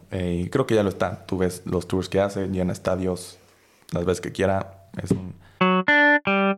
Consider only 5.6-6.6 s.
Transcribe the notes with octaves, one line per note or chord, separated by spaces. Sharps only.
F#3
D4
G3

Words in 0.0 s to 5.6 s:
Eh, creo que ya lo está. Tú ves los tours que hace, llena estadios las veces que quiera. Es un